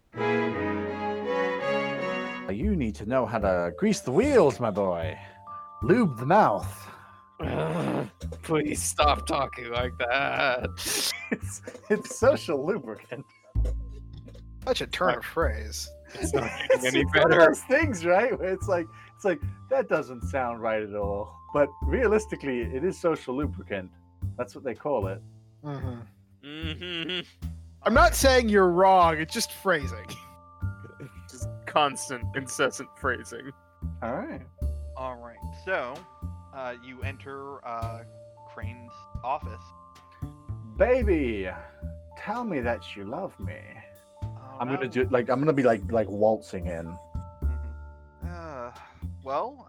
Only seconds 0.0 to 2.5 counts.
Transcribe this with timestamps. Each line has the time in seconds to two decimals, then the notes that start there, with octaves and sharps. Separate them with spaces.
0.15 A#2 A#3 E4 G#4 B4
0.53 F#2 C#3 G#3 D#4
0.89 G#3 C#4 G#4
1.26 F#3 C#4 F#4 B4
1.62 C#3 G#3 C#4 G#4 C#5
1.99 F#3 B3 F#4 C#5